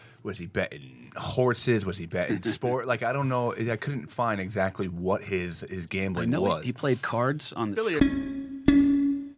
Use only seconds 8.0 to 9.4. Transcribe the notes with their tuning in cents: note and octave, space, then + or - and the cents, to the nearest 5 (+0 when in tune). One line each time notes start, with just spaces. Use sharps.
C#4 -25
C#4 +25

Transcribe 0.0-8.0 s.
was he betting horses? Was he betting sport? Like, I don't know. I couldn't find exactly what his his I gambling know was. he, he played cards on the Billiards.